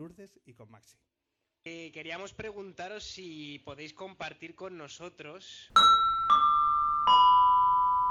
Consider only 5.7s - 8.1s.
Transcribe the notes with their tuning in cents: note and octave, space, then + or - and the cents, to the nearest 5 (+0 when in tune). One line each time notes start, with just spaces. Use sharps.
E6 +30
D6 +25
B5 +15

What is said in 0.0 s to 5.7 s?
Lourdes y con Maxi. Eh, queríamos preguntaros si podéis compartir con nosotros